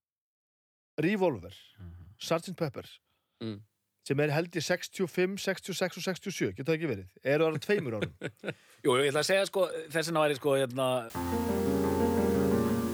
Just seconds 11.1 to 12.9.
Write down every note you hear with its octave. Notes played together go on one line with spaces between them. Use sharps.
F2
A#3
G3
C#3
F2
A#3
G3
C#3
A#2
A#2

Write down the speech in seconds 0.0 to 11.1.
Revolver Sgt. Pepper Mm. Sem er held ég 65, 66 og 67 getur það ekki verið, eru það tveimur árum Jú, ég ætla að segja sko, þess væri sko, hérna,